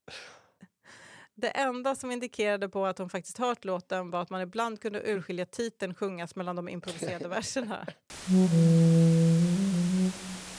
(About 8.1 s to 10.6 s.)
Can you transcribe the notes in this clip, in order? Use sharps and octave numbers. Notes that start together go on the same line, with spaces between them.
F#3
E3
F3
G3
F3
F#3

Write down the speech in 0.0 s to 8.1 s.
Det enda som indikerade på att hon faktiskt hört låten var att man ibland kunde urskilja titeln sjungas mellan de improviserade verserna.